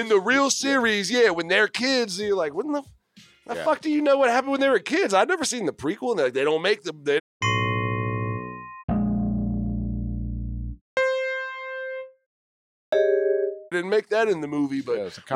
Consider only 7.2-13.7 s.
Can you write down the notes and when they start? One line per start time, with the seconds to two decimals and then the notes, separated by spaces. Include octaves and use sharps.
7.42 B1 A2 C6 C#6 A#6 C7 D#7
8.88 A#1 G#3
10.97 C5
12.92 G4 G#4 C#5 D#5